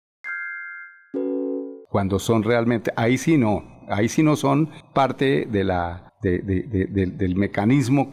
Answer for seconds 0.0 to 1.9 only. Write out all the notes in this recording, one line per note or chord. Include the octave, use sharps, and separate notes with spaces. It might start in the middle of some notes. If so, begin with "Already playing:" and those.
F6 G6 G#6 C7
C#4 F#4 A4 B4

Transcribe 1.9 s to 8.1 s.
cuando son realmente, ahí sí no, ahí sí no son parte de la, del mecanismo